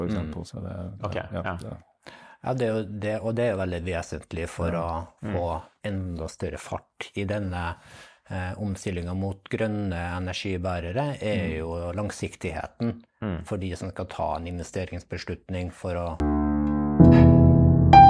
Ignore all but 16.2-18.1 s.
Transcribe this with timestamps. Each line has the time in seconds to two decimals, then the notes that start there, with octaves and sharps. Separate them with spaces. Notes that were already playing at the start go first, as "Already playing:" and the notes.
Already playing: D2
17.00 F1 E2 E3
17.93 G5